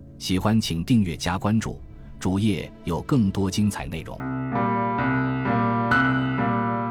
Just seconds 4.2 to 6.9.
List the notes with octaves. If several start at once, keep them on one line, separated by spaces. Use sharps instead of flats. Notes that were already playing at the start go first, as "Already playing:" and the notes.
Already playing: C2
A#2 G3
C2
A#2 G3
C2 E6 F#6
A#2 G3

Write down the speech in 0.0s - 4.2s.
喜欢请订阅加关注，主页有更多精彩内容。